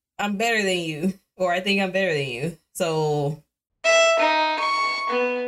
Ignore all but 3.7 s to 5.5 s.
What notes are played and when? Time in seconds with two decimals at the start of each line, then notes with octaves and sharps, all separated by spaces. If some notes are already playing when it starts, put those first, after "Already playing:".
3.85 E5
4.20 D#4
4.59 C#6
5.10 B3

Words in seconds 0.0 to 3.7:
I'm better than you or I think I'm better than you. So